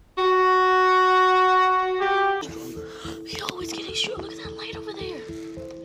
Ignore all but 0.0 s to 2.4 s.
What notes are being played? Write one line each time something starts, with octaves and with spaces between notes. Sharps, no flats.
F#4
G4